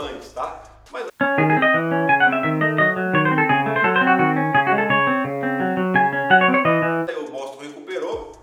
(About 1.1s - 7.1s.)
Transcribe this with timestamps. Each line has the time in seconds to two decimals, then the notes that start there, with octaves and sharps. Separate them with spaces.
1.21 C#4
1.38 D#3 G#4
1.50 G#4
1.57 C4
1.62 D#5
1.74 E3
1.91 C#4
2.09 C#3 G#5
2.20 F#5
2.27 C4
2.32 E5
2.43 D#3 E5
2.61 A3 D#5
2.78 F#3 D#5
2.96 F#3
3.13 D#3 C#5
3.25 C5
3.31 C4
3.38 A4
3.49 C#3 G#4
3.66 A3
3.76 C5
3.84 F#3 A4
3.96 C5
4.01 C4
4.07 F#4
4.19 D#3 F#4
4.36 C#4
4.54 C#3 G#4
4.67 F#4
4.72 G#3
4.78 A4
4.89 C#3 C#5
5.07 C4
5.25 C#3
5.43 C4
5.60 F#3
5.77 F#3
5.94 C#3 G#5
6.13 C#4
6.30 F#3 F#5
6.41 C#5
6.48 C4
6.54 C#5
6.65 E3 D#5
6.82 E3